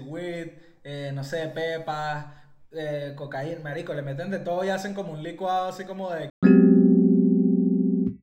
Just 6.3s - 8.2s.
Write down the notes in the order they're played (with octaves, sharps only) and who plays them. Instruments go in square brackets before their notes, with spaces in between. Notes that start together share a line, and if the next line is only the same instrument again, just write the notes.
[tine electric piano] F#3 G#3 B3 C4 F#4 G4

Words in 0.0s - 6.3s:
weed, eh, no sé, pepas, eh, cocaína, marico, le meten de todo y hacen como un licuado así como de